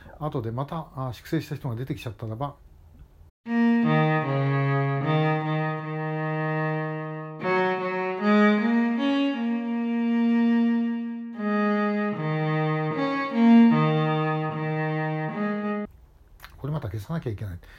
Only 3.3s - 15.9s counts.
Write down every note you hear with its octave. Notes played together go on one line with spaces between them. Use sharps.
A#3
D#3
C#3
D#3
D#3
D#3
F#3
F#3
G#3
A#3
C#4
A#3
G#3
D#3
C#4
A#3
D#3
D#3
G#3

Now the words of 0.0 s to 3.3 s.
後でまた粛清した人が出てきちゃったらば